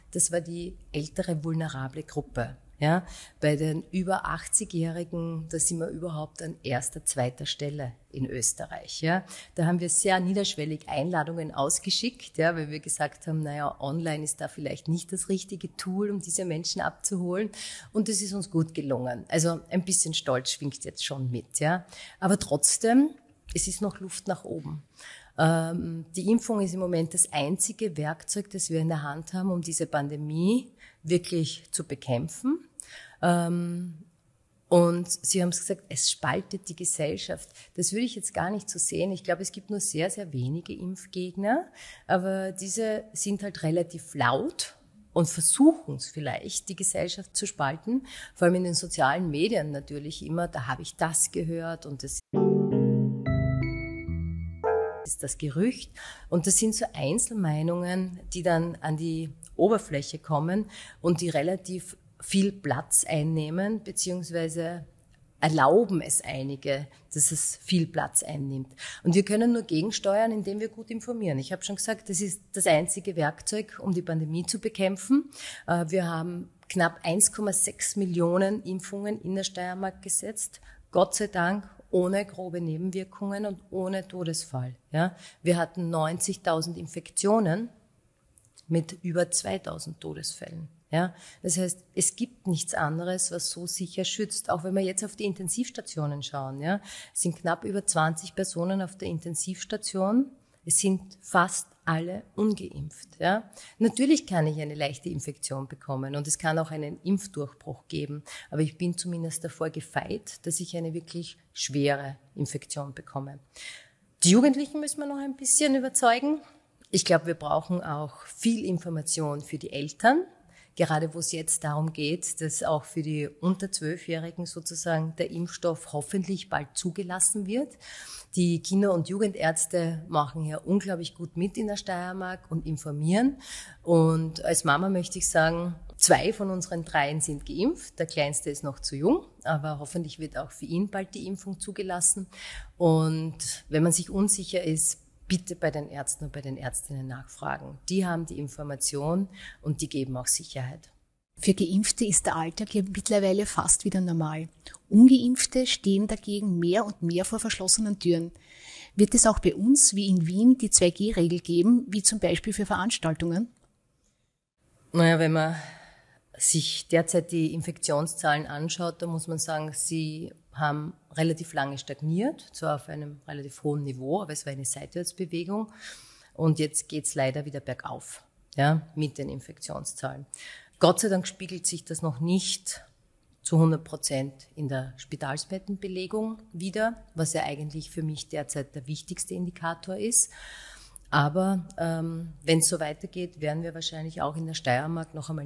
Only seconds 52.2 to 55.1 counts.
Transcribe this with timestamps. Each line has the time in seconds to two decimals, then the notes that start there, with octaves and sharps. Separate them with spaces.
52.33 D3 G3 A#3 F#4 G4 A4
52.71 C3 G#3 A#4
53.26 G#1 D#2 C3 E5 B6
53.62 E4 C#7
54.08 E2
54.64 A4 B4 D#5 F5 G5 G#5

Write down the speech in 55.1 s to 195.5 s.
ist das Gerücht. Und das sind so Einzelmeinungen, die dann an die Oberfläche kommen und die relativ viel Platz einnehmen, beziehungsweise erlauben es einige, dass es viel Platz einnimmt. Und wir können nur gegensteuern, indem wir gut informieren. Ich habe schon gesagt, das ist das einzige Werkzeug, um die Pandemie zu bekämpfen. Äh, wir haben knapp 1,6 Millionen Impfungen in der Steiermark gesetzt. Gott sei Dank ohne grobe Nebenwirkungen und ohne Todesfall. Ja, wir hatten 90.000 Infektionen mit über 2.000 Todesfällen. Ja, das heißt, es gibt nichts anderes, was so sicher schützt. Auch wenn wir jetzt auf die Intensivstationen schauen, ja, sind knapp über 20 Personen auf der Intensivstation. Es sind fast alle ungeimpft. Ja. Natürlich kann ich eine leichte Infektion bekommen und es kann auch einen Impfdurchbruch geben. Aber ich bin zumindest davor gefeit, dass ich eine wirklich schwere Infektion bekomme. Die Jugendlichen müssen wir noch ein bisschen überzeugen. Ich glaube, wir brauchen auch viel Information für die Eltern gerade wo es jetzt darum geht, dass auch für die unter Zwölfjährigen sozusagen der Impfstoff hoffentlich bald zugelassen wird. Die Kinder- und Jugendärzte machen hier unglaublich gut mit in der Steiermark und informieren. Und als Mama möchte ich sagen, zwei von unseren dreien sind geimpft. Der kleinste ist noch zu jung, aber hoffentlich wird auch für ihn bald die Impfung zugelassen. Und wenn man sich unsicher ist, bitte bei den Ärzten und bei den Ärztinnen nachfragen. Die haben die Information und die geben auch Sicherheit. Für Geimpfte ist der Alltag ja mittlerweile fast wieder normal. Ungeimpfte stehen dagegen mehr und mehr vor verschlossenen Türen. Wird es auch bei uns wie in Wien die 2G-Regel geben, wie zum Beispiel für Veranstaltungen? Naja, wenn man sich derzeit die Infektionszahlen anschaut, da muss man sagen, sie haben relativ lange stagniert, zwar auf einem relativ hohen Niveau, aber es war eine Seitwärtsbewegung. Und jetzt geht's leider wieder bergauf, ja, mit den Infektionszahlen. Gott sei Dank spiegelt sich das noch nicht zu 100 Prozent in der Spitalsbettenbelegung wieder, was ja eigentlich für mich derzeit der wichtigste Indikator ist. Aber ähm, wenn es so weitergeht, werden wir wahrscheinlich auch in der Steiermark noch einmal